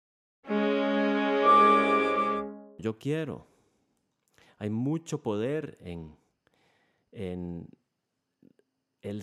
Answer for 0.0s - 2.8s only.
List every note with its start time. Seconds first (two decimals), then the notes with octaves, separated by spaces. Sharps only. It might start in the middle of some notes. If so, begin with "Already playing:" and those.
0.47 G#3 C#4
1.44 C2 D6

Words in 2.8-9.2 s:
yo quiero. Hay mucho poder en, en el